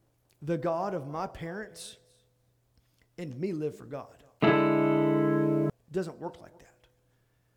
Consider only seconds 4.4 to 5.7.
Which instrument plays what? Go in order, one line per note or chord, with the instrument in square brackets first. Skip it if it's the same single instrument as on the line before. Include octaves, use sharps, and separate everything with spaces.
[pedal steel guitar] D3 G#3 E4 A4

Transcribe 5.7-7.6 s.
It doesn't work like that.